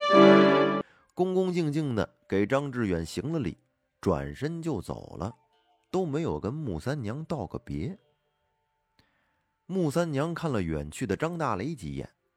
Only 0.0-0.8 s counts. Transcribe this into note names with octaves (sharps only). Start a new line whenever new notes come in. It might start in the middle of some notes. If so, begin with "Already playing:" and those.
Already playing: D5
D3 G3 C#4 E4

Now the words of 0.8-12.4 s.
恭恭敬敬的给张志远行了礼，转身就走了，都没有跟穆三娘道个别。穆三娘看了远去的张大雷几眼，